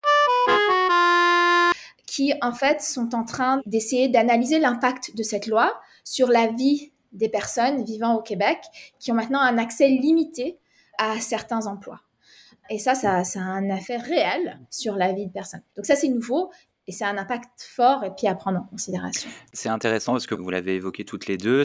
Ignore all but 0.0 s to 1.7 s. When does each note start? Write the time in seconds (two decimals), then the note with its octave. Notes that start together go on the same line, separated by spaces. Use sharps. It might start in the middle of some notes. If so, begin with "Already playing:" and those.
0.06 D5
0.27 B4
0.47 B3 F4 G#4
0.68 F#4
0.89 F4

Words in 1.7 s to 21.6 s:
qui en fait sont en train d'essayer d'analyser l'impact de cette loi sur la vie des personnes vivant au Québec qui ont maintenant un accès limité à certains emplois. Et ça, ça, ça a un effet réel sur la vie de personnes. Donc ça, c'est nouveau et c'est un impact fort et puis à prendre en considération. C'est intéressant parce que vous l'avez évoqué toutes les deux.